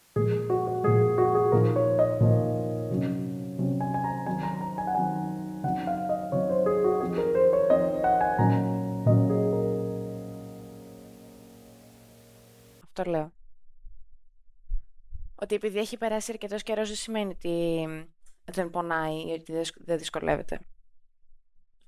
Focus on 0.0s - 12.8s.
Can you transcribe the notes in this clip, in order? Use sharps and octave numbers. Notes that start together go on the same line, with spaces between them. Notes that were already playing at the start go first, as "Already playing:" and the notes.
A#2 F3 G#3 G#4
F#4
F#4
A#2 F3 G#3 G#4
F#4
G#4
A#2 F3 A#3 D#4 A#4
C#5
D#5
A#2 F3 A#3 D#4
C3 F#3 C#4
C3 F#3 C#4
G#5
G#5
A#5
D#3 F#3 C4 D#4 G#5
A#5
A#5
G#5
F#5
D#3 F#3 C4 D#4 G#5
C#3 F#3 C4 D#4 F#5
F5
D#5
C#3 F#3 C4 D#4 C#5
C5
G#4
F#4
F3 C4 D#4 G#4
A#4
C5
C#5
F3 C4 D#4 D#5
F#5
G#5
A#2 F#3 C#4 A#5
A#2 F#3 C#4 D#5
G#4
A#4